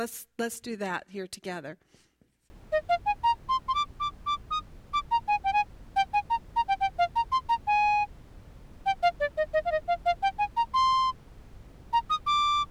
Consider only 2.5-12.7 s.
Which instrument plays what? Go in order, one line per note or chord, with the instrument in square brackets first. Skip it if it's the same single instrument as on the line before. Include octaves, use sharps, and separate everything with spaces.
[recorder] D#5
F5
G#5
A#5
C6
C6
D6
D6
D6
D#6
D6
A#5
G#5
G5
G#5
G5
G#5
A#5
A#5
G5
G5
F5
A#5
C6
A#5
G#5
G5
F5
D5
D#5
D#5
F5
D#5
F5
F5
G5
G#5
A#5
C6
A#5
D#6
D6